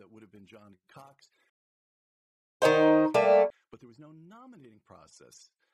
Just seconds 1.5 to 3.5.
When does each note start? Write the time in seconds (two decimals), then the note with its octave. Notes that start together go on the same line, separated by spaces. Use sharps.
2.62 D#3 E3 D#4 C5
3.14 G3 A3 A#3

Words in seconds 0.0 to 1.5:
That would have been John Cox.